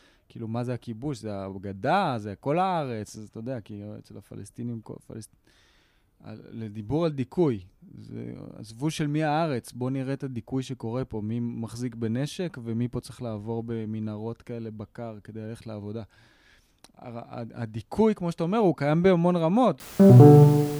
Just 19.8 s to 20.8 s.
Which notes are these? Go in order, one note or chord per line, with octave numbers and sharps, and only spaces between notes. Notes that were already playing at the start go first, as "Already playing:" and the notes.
G3
B2
D3